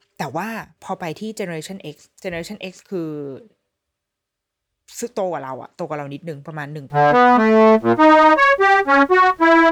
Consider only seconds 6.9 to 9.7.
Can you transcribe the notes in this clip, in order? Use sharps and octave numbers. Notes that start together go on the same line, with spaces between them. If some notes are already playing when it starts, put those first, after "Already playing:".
D3
B3
A3
A#2
D#4
C#5
G4
C#4
F#4
E4